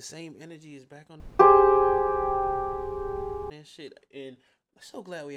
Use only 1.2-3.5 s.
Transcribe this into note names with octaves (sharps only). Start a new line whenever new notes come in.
G4 G#4 C5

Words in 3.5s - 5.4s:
that shit and I'm so glad we